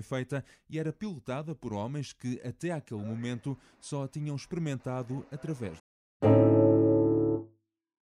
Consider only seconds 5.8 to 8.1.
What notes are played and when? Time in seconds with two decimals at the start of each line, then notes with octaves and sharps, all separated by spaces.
6.22 D2 A2 C4 C#4 D#4